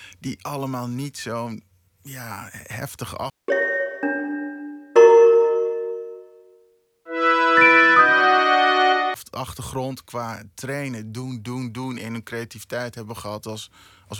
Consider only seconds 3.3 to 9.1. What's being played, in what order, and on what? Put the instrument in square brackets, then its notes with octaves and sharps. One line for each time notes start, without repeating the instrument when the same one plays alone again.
[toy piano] G4 C#5 E5
D4
F#4 A#4 D#5 A#5 C#6
[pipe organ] E4 B4 E5
[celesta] A6 D7
[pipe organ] D4 F#4 D#5 [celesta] D#6 G6